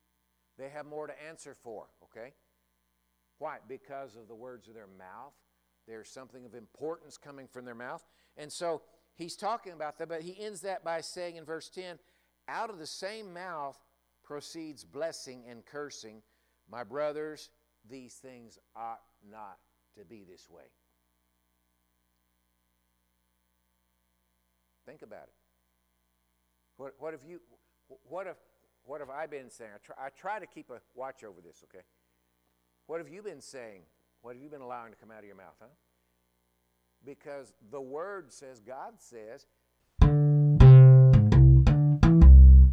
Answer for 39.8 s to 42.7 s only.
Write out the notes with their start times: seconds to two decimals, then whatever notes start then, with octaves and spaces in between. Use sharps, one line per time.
40.02 D3
40.60 C3
41.13 G#2
41.32 C2
41.67 D3
42.03 E3
42.21 C2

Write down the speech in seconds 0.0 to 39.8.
They have more to answer for, okay? Why? Because of the words of their mouth. There's something of importance coming from their mouth. And so he's talking about that, but he ends that by saying in verse 10 out of the same mouth proceeds blessing and cursing. My brothers, these things ought not to be this way. Think about it. What, what have you, what have, what have I been saying? I try, I try to keep a watch over this, okay? What have you been saying? What have you been allowing to come out of your mouth, huh? Because the Word says, God says,